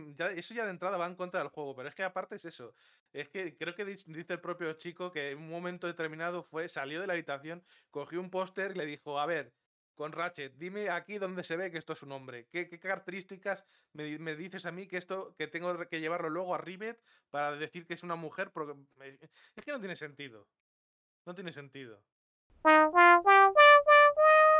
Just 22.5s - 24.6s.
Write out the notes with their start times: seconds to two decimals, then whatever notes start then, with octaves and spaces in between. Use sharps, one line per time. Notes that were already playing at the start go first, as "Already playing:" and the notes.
22.65 D#4
22.94 F4
23.26 G4
23.56 D5
23.87 D5
24.17 D#5